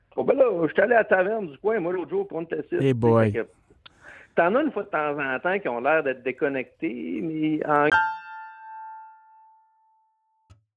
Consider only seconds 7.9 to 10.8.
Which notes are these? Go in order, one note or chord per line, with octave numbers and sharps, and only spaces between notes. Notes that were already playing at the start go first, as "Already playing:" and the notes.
A5 F6 G6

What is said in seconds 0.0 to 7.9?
Bon, ben là, je suis allé à la taverne du coin, moi, l'autre jour, pour une test. Hey boy. T'en as une fois de temps en temps qui ont l'air d'être déconnectés, mais en